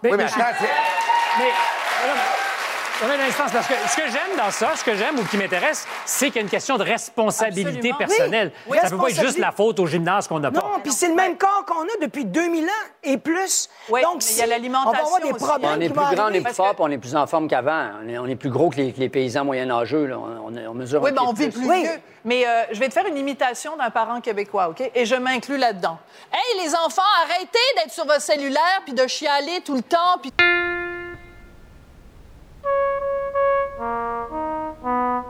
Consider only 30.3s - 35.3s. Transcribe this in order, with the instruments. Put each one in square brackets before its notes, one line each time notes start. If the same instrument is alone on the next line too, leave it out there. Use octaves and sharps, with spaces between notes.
[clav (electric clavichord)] F4
[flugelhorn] C#5
C#5
C#5
A#3
D#4
B3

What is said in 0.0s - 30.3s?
Oui, mais attends, c'est- Mais, un instant, c'est parce que ce que j'aime dans ça, ce que j'aime ou qui m'intéresse, c'est qu'il y a une question de responsabilité Absolument. personnelle. Oui, ça peut pas être juste la faute au gymnase qu'on n'a pas. Non, puis c'est le même corps qu'on a depuis 2000 ans et plus. Oui, Donc, mais il y a l'alimentation On va avoir des aussi. problèmes On est plus grand, on est plus fort, puis on est plus en forme qu'avant. On est, on est plus gros que les, que les paysans moyenâgeux. Là. On, mesure Oui, ben on vit plus Oui. Mais euh, je vais te faire une imitation d'un parent québécois, OK? Et je m'inclus là-dedans. Hey, les enfants, arrêtez d'être sur votre cellulaire puis de chialer tout le temps puis